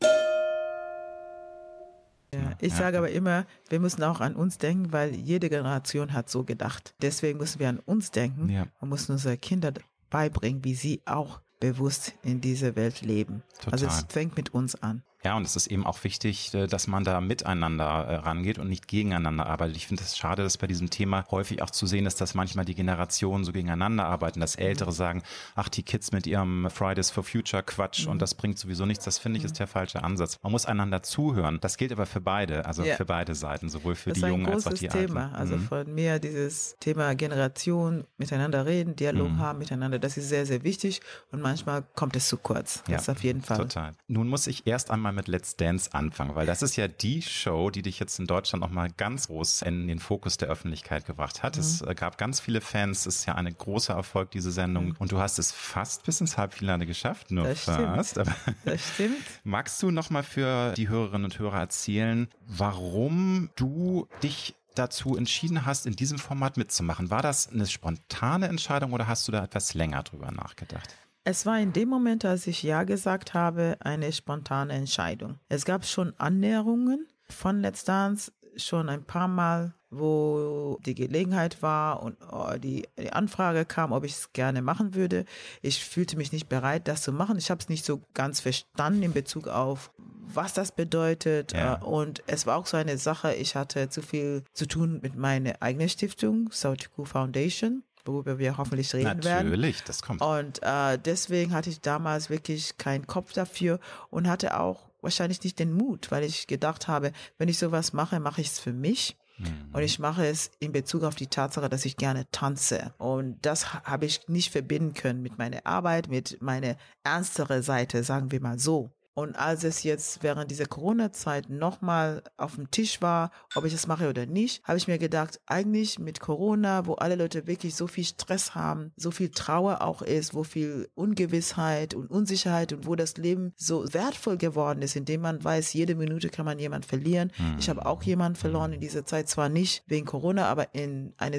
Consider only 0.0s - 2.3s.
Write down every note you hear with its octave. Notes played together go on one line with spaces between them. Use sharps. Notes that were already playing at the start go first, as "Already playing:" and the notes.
F4 D#5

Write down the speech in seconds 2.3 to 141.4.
Ja. Ne? Ich ja. sage aber immer, wir müssen auch an uns denken, weil jede Generation hat so gedacht. Deswegen müssen wir an uns denken ja. und müssen unsere Kinder beibringen, wie sie auch bewusst in dieser Welt leben. Total. Also es fängt mit uns an. Ja, und es ist eben auch wichtig, äh, dass man da miteinander äh, rangeht und nicht gegeneinander arbeitet. Ich finde es schade, dass bei diesem Thema häufig auch zu sehen ist, dass manchmal die Generationen so gegeneinander arbeiten, dass Ältere mhm. sagen, ach, die Kids mit ihrem Fridays for Future Quatsch mhm. und das bringt sowieso nichts. Das finde ich ist mhm. der falsche Ansatz. Man muss einander zuhören. Das gilt aber für beide, also ja. für beide Seiten, sowohl für das die Jungen als auch die Thema. Alten. Also mhm. von mir dieses Thema Generation, miteinander reden, Dialog mhm. haben miteinander, das ist sehr, sehr wichtig und manchmal kommt es zu kurz. Das ja, auf jeden Fall. Total. Nun muss ich erst einmal mit Let's Dance anfangen? Weil das ist ja die Show, die dich jetzt in Deutschland nochmal ganz groß in den Fokus der Öffentlichkeit gebracht hat. Mhm. Es gab ganz viele Fans, es ist ja ein großer Erfolg, diese Sendung. Mhm. Und du hast es fast bis ins Halbfinale geschafft, nur das fast. Stimmt. Aber das stimmt. Magst du nochmal für die Hörerinnen und Hörer erzählen, warum du dich dazu entschieden hast, in diesem Format mitzumachen? War das eine spontane Entscheidung oder hast du da etwas länger drüber nachgedacht? Es war in dem Moment, als ich Ja gesagt habe, eine spontane Entscheidung. Es gab schon Annäherungen von Let's Dance schon ein paar Mal, wo die Gelegenheit war und oh, die, die Anfrage kam, ob ich es gerne machen würde. Ich fühlte mich nicht bereit, das zu machen. Ich habe es nicht so ganz verstanden in Bezug auf, was das bedeutet. Ja. Äh, und es war auch so eine Sache, ich hatte zu viel zu tun mit meiner eigenen Stiftung, Sautiku Foundation worüber wir hoffentlich reden Natürlich, werden. Natürlich, das kommt. Und äh, deswegen hatte ich damals wirklich keinen Kopf dafür und hatte auch wahrscheinlich nicht den Mut, weil ich gedacht habe, wenn ich sowas mache, mache ich es für mich. Mhm. Und ich mache es in Bezug auf die Tatsache, dass ich gerne tanze. Und das habe ich nicht verbinden können mit meiner Arbeit, mit meiner ernstere Seite, sagen wir mal so. Und als es jetzt während dieser Corona-Zeit nochmal auf dem Tisch war, ob ich es mache oder nicht, habe ich mir gedacht, eigentlich mit Corona, wo alle Leute wirklich so viel Stress haben, so viel Trauer auch ist, wo viel Ungewissheit und Unsicherheit und wo das Leben so wertvoll geworden ist, indem man weiß, jede Minute kann man jemand verlieren. Ich habe auch jemanden verloren in dieser Zeit, zwar nicht wegen Corona, aber in einer